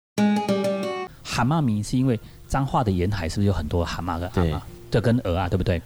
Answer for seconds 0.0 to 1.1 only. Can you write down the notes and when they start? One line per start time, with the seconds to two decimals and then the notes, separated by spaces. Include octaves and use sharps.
0.18 G#3
0.36 G#4
0.48 G3
0.64 G3
0.83 F#4